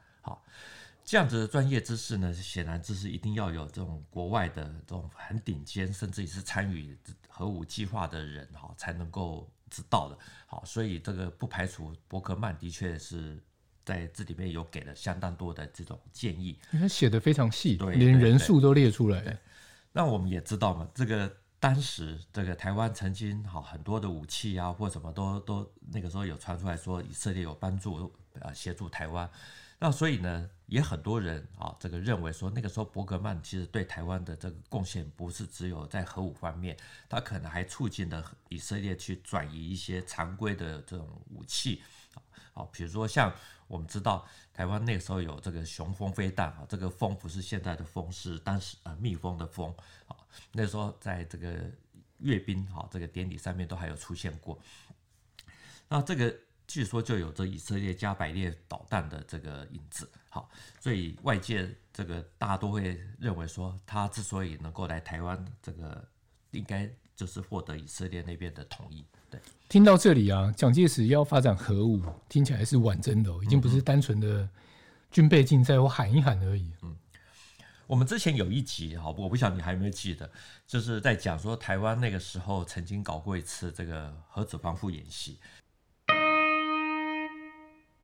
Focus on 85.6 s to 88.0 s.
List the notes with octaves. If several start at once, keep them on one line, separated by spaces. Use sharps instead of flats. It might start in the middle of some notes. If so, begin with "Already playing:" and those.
D#4 D#5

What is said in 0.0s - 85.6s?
好。这样子的专业知识呢，显然这是一定要有这种国外的这种很顶尖，甚至也是参与核武计划的人哈，才能够知道的。好，所以这个不排除伯克曼的确是在这里面有给了相当多的这种建议， 他写的非常细，对，连人数都列出来。那我们也知道嘛，这个当时这个台湾曾经好很多的武器啊，或什么都都那个时候有传出来说以色列有帮助啊协助台湾。那所以呢，也很多人啊，这个认为说，那个时候伯格曼其实对台湾的这个贡献不是只有在核武方面，他可能还促进了以色列去转移一些常规的这种武器啊，啊，比如说像我们知道台湾那个时候有这个雄风飞弹啊，这个风不是现在的风，是当时呃蜜蜂的蜂啊，那时候在这个阅兵哈这个典礼上面都还有出现过，那这个。据说就有着以色列加百列导弹的这个影子，好，所以外界这个大家都会认为说，他之所以能够来台湾，这个应该就是获得以色列那边的同意。对，听到这里啊，蒋介石要发展核武，听起来是玩真的，已经不是单纯的军备竞赛，我喊一喊而已。嗯，我们之前有一集，好，我不晓得你还有没有记得，就是在讲说台湾那个时候曾经搞过一次这个核子防护演习。